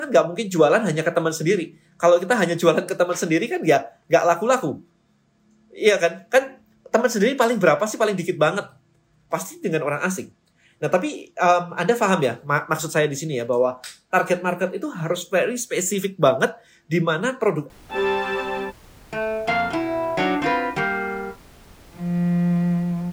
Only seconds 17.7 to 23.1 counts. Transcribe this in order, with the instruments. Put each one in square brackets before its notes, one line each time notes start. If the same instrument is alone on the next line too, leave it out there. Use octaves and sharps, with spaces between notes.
[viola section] G3 C4 G4 A5
[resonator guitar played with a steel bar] A3
F2 A#3 F5
B2 E4
F#3 D4 D#4
C4 F4 B4
G3 A#3
[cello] F3